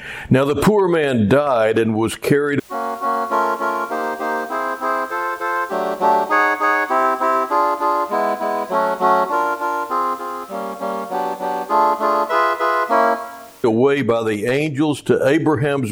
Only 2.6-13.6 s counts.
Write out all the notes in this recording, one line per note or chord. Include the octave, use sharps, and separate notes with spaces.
A#3 C#4 F#4
A#3 C#4 F#4
A3 C#4 F4 A#4
A3 C#4 F4 A#4
A#3 D#4 G4 C5
A#3 D#4 G4 C5
C4 E4 G#4 C5
C4 E4 G#4 C5
F4 A4 C5
F4 A4 C5
F#3 A3 D4 G4
F#3 A3 D4 G4
D#4 G#4 C#5 F#5
D#4 G#4 C#5 F#5
C4 E4 G4
C4 E4 G4
D4 F4 G#4
D4 F4 G#4
G#3 B3 E4
G#3 B3 E4
F#3 A3 C#4 F#4
F#3 A3 C#4 F#4
D4 F4 A#4
D4 F4 A#4
C4 F4 G#4
C4 F4 G#4
G3 A#3 C#4
G3 A#3 C#4
F#3 B3 D4 G4
F#3 B3 D4 G4
A3 D4 F4 G#4
A3 D4 F4 G#4
F4 G#4 B4 E5
F4 G#4 B4 E5
A#3 C#4 E4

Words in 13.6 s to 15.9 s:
away by the angels to Abraham's